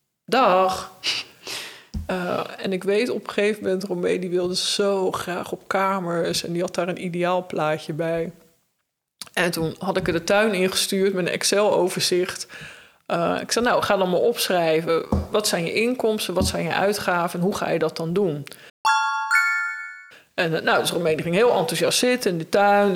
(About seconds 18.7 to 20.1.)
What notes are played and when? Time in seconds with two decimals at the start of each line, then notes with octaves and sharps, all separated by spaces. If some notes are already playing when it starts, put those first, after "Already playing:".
18.85 A5 C#6 F6 G#6
19.31 F6 F#6 A6 C#7